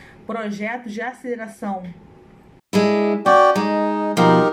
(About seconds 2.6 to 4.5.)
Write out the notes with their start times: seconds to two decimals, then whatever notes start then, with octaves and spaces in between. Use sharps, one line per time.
2.73 G#3 D4 E4
3.26 C#4 F#4 D5 G5
3.56 G#3 D#4
4.17 B2 F3 D#4 G4 A#4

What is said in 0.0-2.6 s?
projetos de aceleração